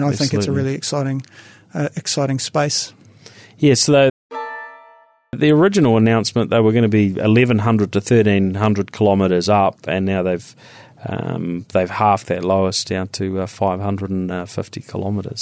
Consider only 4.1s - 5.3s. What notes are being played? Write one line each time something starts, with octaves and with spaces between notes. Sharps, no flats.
A#4 D5 E5 A5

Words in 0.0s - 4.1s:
I absolutely. think it's a really exciting uh, exciting space. Yeah, so the,